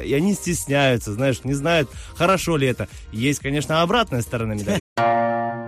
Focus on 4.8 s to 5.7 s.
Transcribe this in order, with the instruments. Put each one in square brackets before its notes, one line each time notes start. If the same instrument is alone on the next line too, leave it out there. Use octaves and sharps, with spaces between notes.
[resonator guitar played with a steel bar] A#2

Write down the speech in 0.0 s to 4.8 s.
И они стесняются, знаешь, не знают, хорошо ли это. Есть, конечно, обратная сторона медали.